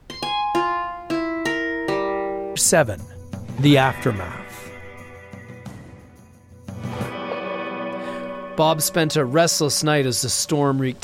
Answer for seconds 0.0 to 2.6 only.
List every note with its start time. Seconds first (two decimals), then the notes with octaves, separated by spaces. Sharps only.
0.10 C6
0.22 G#5
0.55 F4
1.10 E4
1.45 A#4
1.88 G3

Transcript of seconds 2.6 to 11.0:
7 The Aftermath. Bob spent a restless night as the storm wreaked